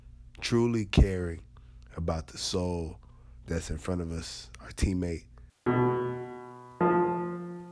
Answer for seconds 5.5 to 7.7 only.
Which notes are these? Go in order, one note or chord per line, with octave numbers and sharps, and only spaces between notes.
B2
F3